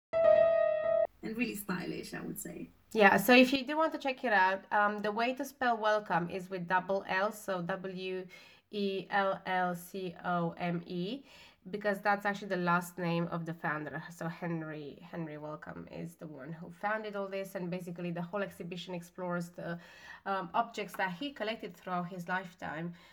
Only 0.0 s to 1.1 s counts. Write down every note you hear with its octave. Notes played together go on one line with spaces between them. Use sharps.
E5
D#5
E5
E5